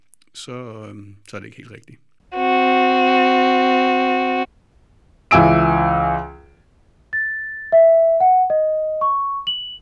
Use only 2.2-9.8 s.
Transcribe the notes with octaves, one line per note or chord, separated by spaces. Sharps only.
C4 F#4
C#2 E3 G#5 E6 D7
A6
E5
F#5
D#5
C#6
F#7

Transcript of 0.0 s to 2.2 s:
så, så er det ikke helt rigtigt.